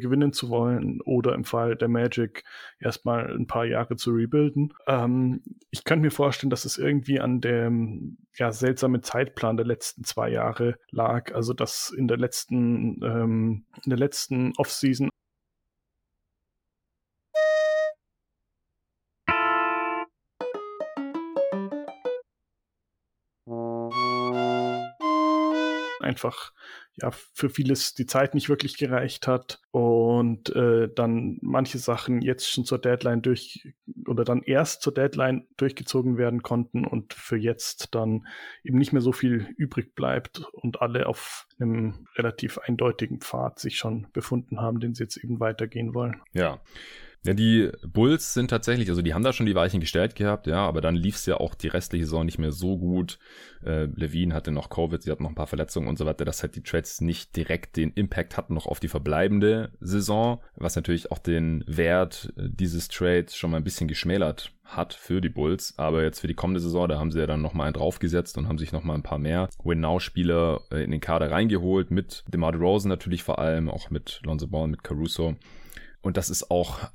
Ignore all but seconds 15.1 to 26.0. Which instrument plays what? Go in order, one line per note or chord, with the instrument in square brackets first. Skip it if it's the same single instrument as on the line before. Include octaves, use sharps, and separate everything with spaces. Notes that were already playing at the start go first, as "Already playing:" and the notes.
[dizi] D#5
[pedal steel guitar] E4 F4 A4
[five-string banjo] B4
G#4
D#5
C#4
E4
C#5
G3
D4
G5
B4
[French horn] A#2
[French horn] B2 [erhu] C#6
[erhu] F5
[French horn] D#4 [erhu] C6
[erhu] B4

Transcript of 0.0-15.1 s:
gewinnen zu wollen oder im Fall der Magic erstmal ein paar Jahre zu rebuilden. Ähm, ich könnte mir vorstellen, dass es irgendwie an dem ja, seltsamen Zeitplan der letzten zwei Jahre lag. Also dass in der letzten, ähm, in der letzten Offseason